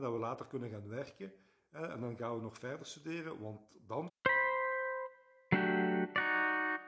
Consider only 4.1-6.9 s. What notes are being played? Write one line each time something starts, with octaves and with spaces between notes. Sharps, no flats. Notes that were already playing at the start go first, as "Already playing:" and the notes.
C5 B5
F#3 A3 D4 F#4 G4
D#4 F#4 D5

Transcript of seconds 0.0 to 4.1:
dat we later kunnen gaan werken. Uh, en dan gaan we nog verder studeren, want dan